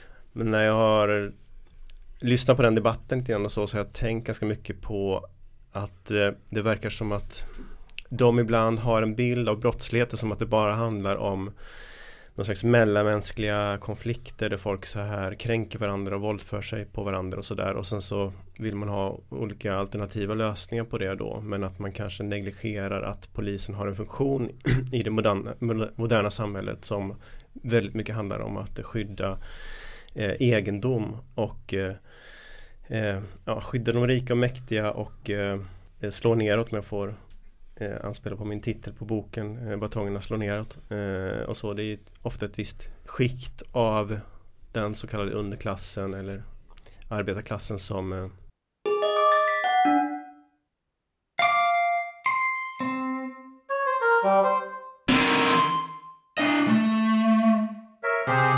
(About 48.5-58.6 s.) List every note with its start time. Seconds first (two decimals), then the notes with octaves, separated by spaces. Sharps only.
48.86 G#4
49.02 D#5
49.16 D6
49.32 A6
49.48 B6
49.64 F#5
49.85 D4
51.39 F5 D6
52.26 C6
52.80 C4
53.70 C#5
53.86 C5
54.01 A#4
54.23 G3
54.44 C5
55.09 D3 D#3 C4
55.47 C6
56.38 D4 D#5
56.67 A3
58.03 A#4 C#5 E5
58.27 C3 G4 G#4 C5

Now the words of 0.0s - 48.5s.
Men när jag har lyssnat på den debatten lite grann och så, så har jag tänkt ganska mycket på att eh, det verkar som att de ibland har en bild av brottsligheten som att det bara handlar om någon slags mellanmänskliga konflikter där folk så här kränker varandra och våldför sig på varandra och sådär. Och sen så vill man ha olika alternativa lösningar på det då. Men att man kanske negligerar att polisen har en funktion i det moderna, moderna samhället som väldigt mycket handlar om att skydda eh, egendom och eh, eh, ja, skydda de rika och mäktiga och eh, slå neråt om jag får eh, anspelar på min titel på boken eh, Batongerna slår neråt. Eh, och så. Det är ofta ett visst skikt av den så kallade underklassen eller arbetarklassen som eh,